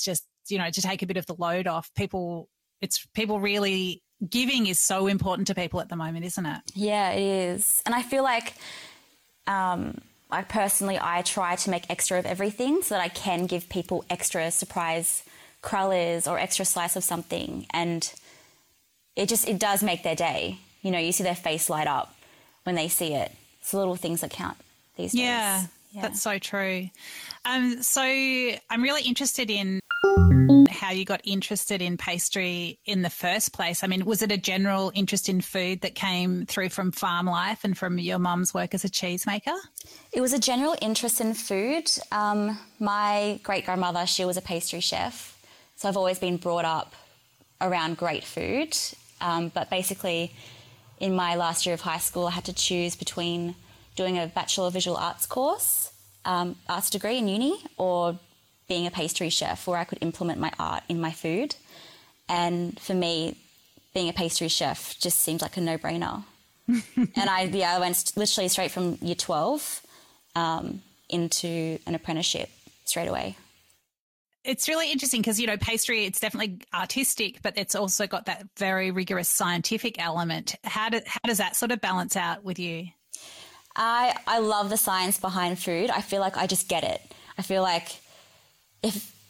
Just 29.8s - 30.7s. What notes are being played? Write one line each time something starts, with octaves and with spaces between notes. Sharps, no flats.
F6
G4
F2
C3
C#4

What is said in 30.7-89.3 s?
how you got interested in pastry in the first place. I mean, was it a general interest in food that came through from farm life and from your mum's work as a cheesemaker? It was a general interest in food. Um, my great grandmother, she was a pastry chef, so I've always been brought up around great food. Um, but basically, in my last year of high school, I had to choose between doing a Bachelor of Visual Arts course um, arts degree in uni or being a pastry chef where I could implement my art in my food. And for me, being a pastry chef just seemed like a no brainer. and I, yeah, I went literally straight from year 12 um, into an apprenticeship straight away. It's really interesting because, you know, pastry, it's definitely artistic, but it's also got that very rigorous scientific element. How, do, how does that sort of balance out with you? I I love the science behind food. I feel like I just get it. I feel like if